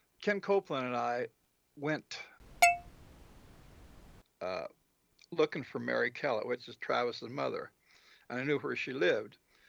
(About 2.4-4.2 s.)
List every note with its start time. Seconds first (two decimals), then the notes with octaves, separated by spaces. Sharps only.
2.62 F5 C#7 E7